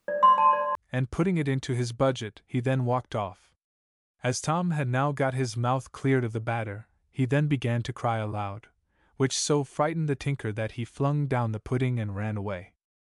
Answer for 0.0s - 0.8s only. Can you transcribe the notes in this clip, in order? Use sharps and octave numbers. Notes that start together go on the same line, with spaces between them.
D5
C6
A5
D5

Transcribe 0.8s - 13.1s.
and putting it into his budget, he then walked off. As Tom had now got his mouth cleared of the batter, he then began to cry aloud, which so frightened the tinker that he flung down the pudding and ran away.